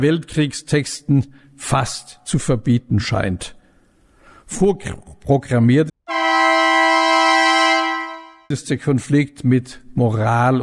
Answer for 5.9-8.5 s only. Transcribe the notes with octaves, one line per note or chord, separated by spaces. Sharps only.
E4 E5 G5 B5 C6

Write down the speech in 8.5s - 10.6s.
ist der Konflikt mit Moral